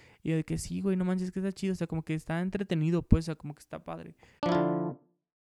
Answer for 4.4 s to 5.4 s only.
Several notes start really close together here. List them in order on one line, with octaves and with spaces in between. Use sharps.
D4 F3 E4 F4 D3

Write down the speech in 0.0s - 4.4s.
Y yo de que sí, güey, no manches, que está chido, o sea, como que está entretenido, pues, o sea, como que está padre.